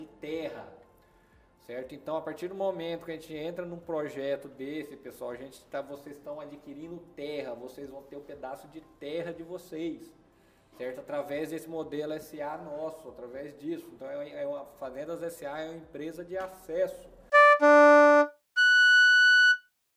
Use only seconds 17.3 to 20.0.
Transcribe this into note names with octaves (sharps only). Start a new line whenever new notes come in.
D5
D4
F#6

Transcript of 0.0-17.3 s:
terra, certo? Então a partir do momento que a gente entra num projeto desse, pessoal, a gente tá, vocês estão adquirindo terra, vocês vão ter um pedaço de terra de vocês, certo? Através desse modelo SA nosso, através disso. Então é é uma Fazendas SA é uma empresa de acesso.